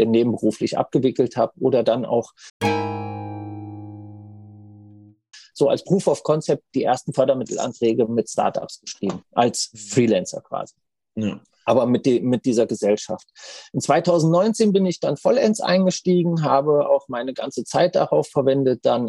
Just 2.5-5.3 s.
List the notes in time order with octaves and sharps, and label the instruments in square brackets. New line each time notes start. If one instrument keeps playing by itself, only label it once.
[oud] G#2 E4 [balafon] D#4 A#4 [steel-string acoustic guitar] G5 G#5 A#5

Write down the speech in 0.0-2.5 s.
nebenberuflich abgewickelt habe oder dann auch